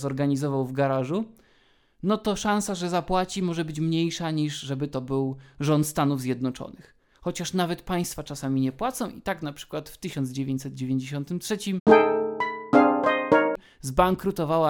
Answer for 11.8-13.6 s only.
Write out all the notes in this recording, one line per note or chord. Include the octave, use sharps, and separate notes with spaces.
A3 D#4 G#4 A4 G5
B5
C4 D4 G#4 F5
C5 D#5
D#4 A#4 C#5